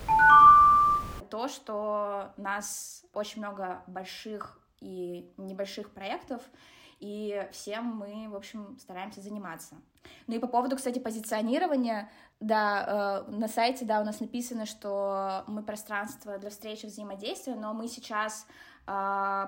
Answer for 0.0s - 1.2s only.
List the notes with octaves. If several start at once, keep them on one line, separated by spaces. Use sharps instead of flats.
A5
F#6
D6
D6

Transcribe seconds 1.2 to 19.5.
то, что нас очень много больших и небольших проектов, и всем мы, в общем, стараемся заниматься. Ну и по поводу, кстати, позиционирования, да, э, на сайте, да, у нас написано, что мы пространство для встречи взаимодействия, но мы сейчас а,